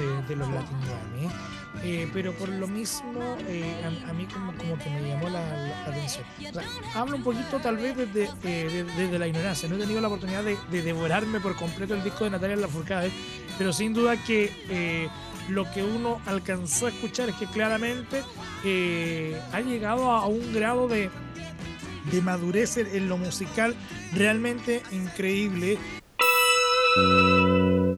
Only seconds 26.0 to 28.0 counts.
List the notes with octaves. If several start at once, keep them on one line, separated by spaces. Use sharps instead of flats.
B4 E6 E7
F#2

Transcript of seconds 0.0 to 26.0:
de, los Latin Grammy. Eh, pero por lo mismo, a, mí como, como, que me llamó la, atención. hablo un poquito tal vez desde, desde, la ignorancia. No he tenido la oportunidad de, devorarme por completo el disco de Natalia Lafourcade, pero sin duda que lo que uno alcanzó a escuchar es que claramente eh, ha llegado a un grado de, madurez en lo musical realmente increíble